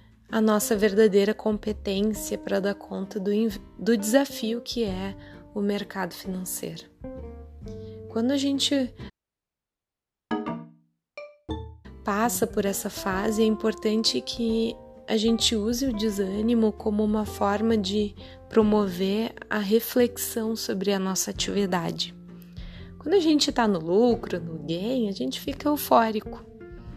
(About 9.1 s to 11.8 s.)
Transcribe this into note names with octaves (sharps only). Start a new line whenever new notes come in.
A3 A#3 D#4 G#4 F#5
E3 A#3 D4
D5
D#2 A2 A5